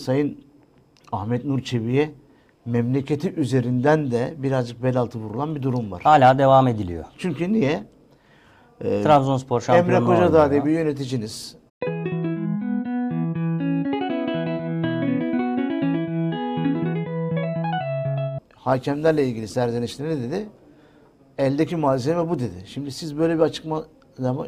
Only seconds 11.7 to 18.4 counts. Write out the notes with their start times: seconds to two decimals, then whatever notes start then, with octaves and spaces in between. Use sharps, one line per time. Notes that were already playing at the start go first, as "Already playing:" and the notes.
11.82 B4
11.87 E3 G#4
12.06 F#4
12.12 E3
12.24 E4
12.36 G#3
12.61 B3
12.85 B3
13.11 E3
13.35 E3
13.60 C#4
13.85 C#4
13.93 G#4
14.01 F#4
14.09 B3 E4
14.28 E4
14.34 E3
14.46 E4
14.59 E3
14.83 B2 E4
15.02 C#4
15.08 B3
15.21 E4
15.33 B3
15.39 F#4
15.57 C#4 F#4
15.70 E4
15.82 E3 C#4
15.94 E4
16.07 E3
16.32 B3 G#4
16.57 E3
16.65 C#4
16.75 E4
16.82 E3 F#4
16.95 G#4
17.06 E3 B4
17.31 E3
17.37 C#5
17.43 E5
17.56 E3
17.64 G#5
17.73 F#5
17.80 C#3 E5
18.05 C#3
18.18 E5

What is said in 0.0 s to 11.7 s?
Sayın Ahmet Nur Çebi'ye memleketi üzerinden de birazcık bel altı vurulan bir durum var. Hala devam ediliyor. Çünkü niye? Ee, Trabzonspor şampiyonluğu Emre Kocadağ diye bir yöneticiniz